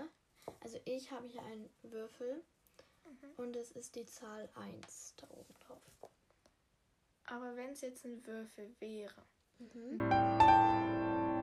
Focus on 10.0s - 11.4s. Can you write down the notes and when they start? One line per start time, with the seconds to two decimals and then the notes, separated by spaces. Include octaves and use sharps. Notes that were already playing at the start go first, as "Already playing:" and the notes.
Already playing: A2 G3 C4
10.11 G5
10.40 A5
10.48 G5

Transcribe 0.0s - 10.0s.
ne? Also ich habe hier einen Würfel und es ist die Zahl 1 da oben drauf. Aber wenn es jetzt ein Würfel wäre, dann Mhm.